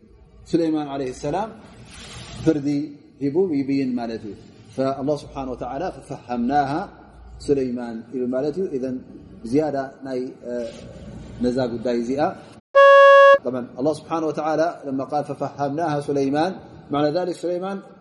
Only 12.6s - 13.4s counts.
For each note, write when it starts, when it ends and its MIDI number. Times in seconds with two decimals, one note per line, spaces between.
12.76 13.34 73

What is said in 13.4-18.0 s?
الله سبحنه وتعلى لما قال ففهمناها سليمان معنى ذلك سليمان